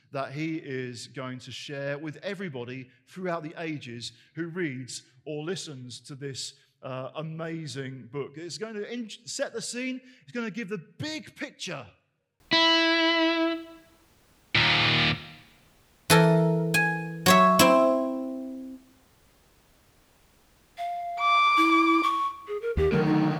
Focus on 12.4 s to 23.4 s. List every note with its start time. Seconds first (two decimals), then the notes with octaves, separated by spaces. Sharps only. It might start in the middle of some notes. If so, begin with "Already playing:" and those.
12.53 E4
14.55 D#2 A#2
16.10 E3 A4 A#4
16.74 G#5
17.26 F#3 C#5 E5
17.59 C4 E4
20.78 F5
21.20 D6
21.57 E4
22.03 C#6
22.48 G#4
22.62 A#4
22.77 D#2 G4
22.92 D3 D#3 F#3 A3 A#4
23.05 D#4